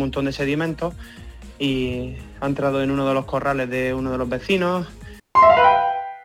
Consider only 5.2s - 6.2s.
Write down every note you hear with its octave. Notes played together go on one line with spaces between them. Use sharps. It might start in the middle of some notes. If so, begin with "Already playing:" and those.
C6
E5
F5
B4
G5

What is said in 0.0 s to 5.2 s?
montón de sedimentos y ha entrado en uno de los corrales de uno de los vecinos,